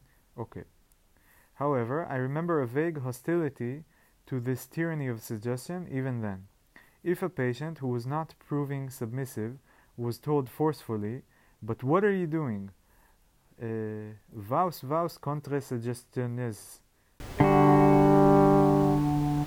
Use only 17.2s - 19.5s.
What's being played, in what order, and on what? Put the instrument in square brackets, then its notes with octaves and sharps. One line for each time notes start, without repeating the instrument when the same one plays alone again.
[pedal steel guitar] D3 F#4 [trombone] G3